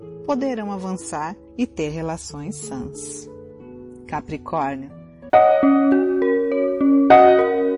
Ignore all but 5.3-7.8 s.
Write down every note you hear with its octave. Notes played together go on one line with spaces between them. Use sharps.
C#5 D#5 F#5
C#4
F#4
A#4
C#5
C#4
F#4 D#5 F#5
A#4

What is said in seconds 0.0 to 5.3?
poderão avançar e ter relações sãs. Capricórnio,